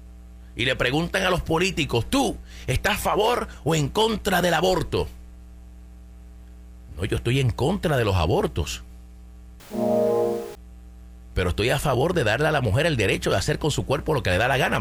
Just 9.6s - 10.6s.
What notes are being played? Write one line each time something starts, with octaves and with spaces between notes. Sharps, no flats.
A#2 G#3